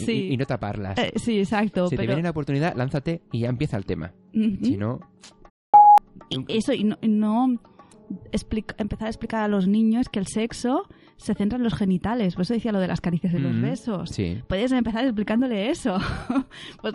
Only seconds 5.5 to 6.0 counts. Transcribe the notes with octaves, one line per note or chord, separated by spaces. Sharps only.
G#5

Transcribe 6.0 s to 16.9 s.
eso, y no, y no explica- empezar a explicar a los niños que el sexo se centra en los genitales. Por eso decía lo de las caricias y los Mm, besos. sí. Puedes empezar explicándole eso. pues